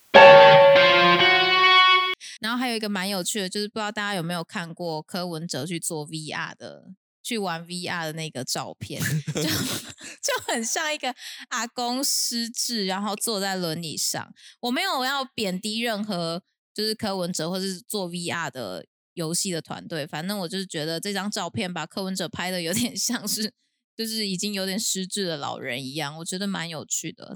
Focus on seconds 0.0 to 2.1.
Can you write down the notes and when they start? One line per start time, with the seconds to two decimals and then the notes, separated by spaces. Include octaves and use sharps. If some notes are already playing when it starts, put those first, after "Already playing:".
0.15 A#4 C#5 G5 A5
0.76 F4 C5
1.20 F#4